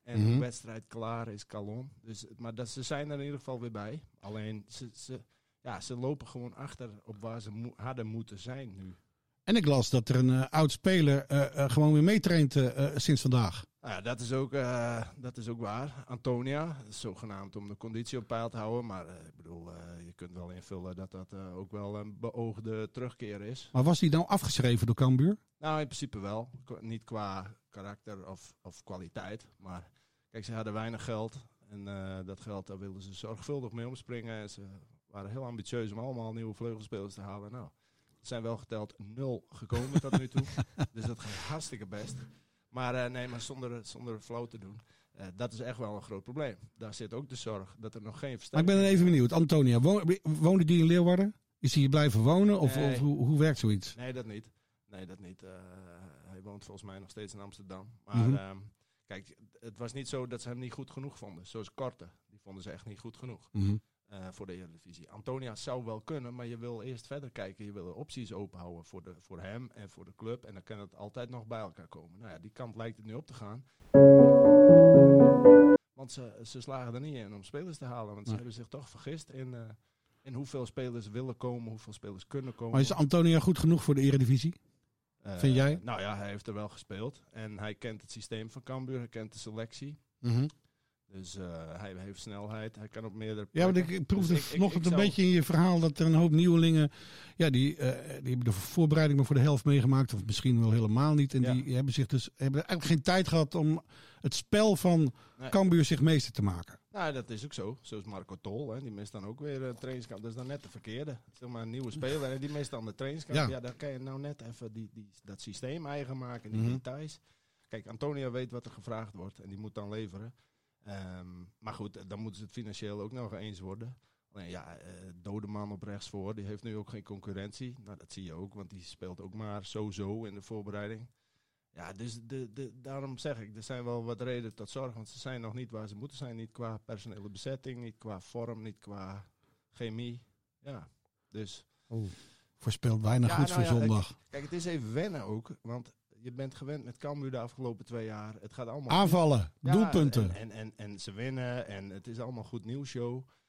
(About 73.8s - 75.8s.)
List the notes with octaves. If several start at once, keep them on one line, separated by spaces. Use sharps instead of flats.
C#3 C#5
B3
D4
E3
C#3
B3
D4 B4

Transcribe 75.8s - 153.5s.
Want ze, ze slagen er niet in om spelers te halen. Want ze hebben zich toch vergist in, eh, in hoeveel spelers willen komen, hoeveel spelers kunnen komen. Maar is Antonia goed genoeg voor de Eredivisie? Eh, Vind jij? Nou ja, hij heeft er wel gespeeld. En hij kent het systeem van Cambuur, hij kent de selectie. Mhm. Dus eh, hij heeft snelheid, hij kan op meerdere Ja, want ik, proefde Dus ik- ik- vanochtend een beetje in je verhaal dat er een hoop nieuwelingen. Ja, die, eh, die hebben de voorbereiding maar voor de helft meegemaakt. Of misschien wel helemaal niet. En Ja. die hebben zich dus hebben eigenlijk geen tijd gehad om het spel van Nee. Cambuur zich meester te maken. Nou, dat is ook zo. Zoals Marco Tol, hè, die mist dan ook weer een trainingskamp. Dat is dan net de verkeerde. Zeg maar een nieuwe speler en die mist dan de trainingskamp. Ja. Ja, dan kan je nou net even die, die, dat systeem eigen maken, die Mhm. details. Kijk, Antonio weet wat er gevraagd wordt en die moet dan leveren. Ehm, maar goed, dan moeten ze het financieel ook nog eens worden. Alleen ja, eh Dodeman op rechts voor, die heeft nu ook geen concurrentie. Nou, dat zie je ook, want die speelt ook maar zo-zo in de voorbereiding. Ja, dus de, de, daarom zeg ik, er zijn wel wat redenen tot zorg. Want ze zijn nog niet waar ze moeten zijn. Niet qua personele bezetting, niet qua vorm, niet qua chemie. Ja, dus... Voorspelt weinig Ja, goeds nou voor ja, zondag. Kijk, het is even wennen ook. Want je bent gewend met Cambuur de afgelopen twee jaar. Het gaat allemaal Aanvallen, Ja, doelpunten. En, en, en, en ze winnen en het is allemaal goed nieuwsshow.